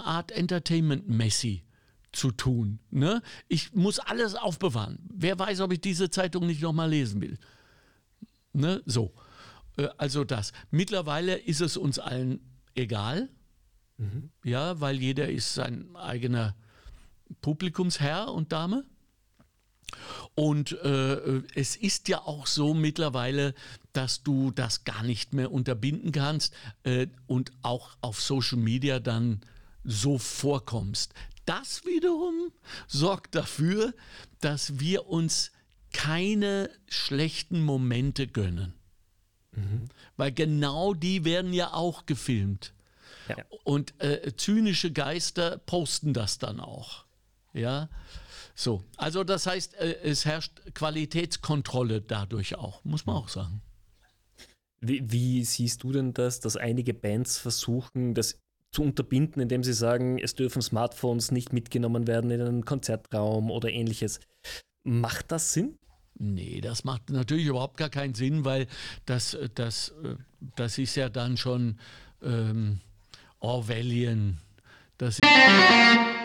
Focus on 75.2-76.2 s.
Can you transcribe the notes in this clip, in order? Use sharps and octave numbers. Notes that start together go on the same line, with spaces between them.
D4
C4
G3
F#4
A#3